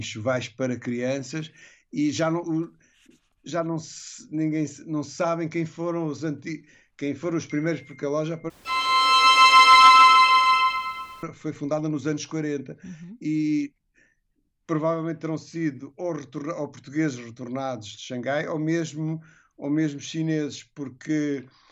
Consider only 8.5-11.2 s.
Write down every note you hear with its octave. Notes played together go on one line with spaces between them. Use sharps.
C6 E6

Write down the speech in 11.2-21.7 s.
foi fundada nos anos 40 uhum. e provavelmente terão sido ou, ou portugueses retornados de Xangai ou mesmo, ou mesmo chineses, porque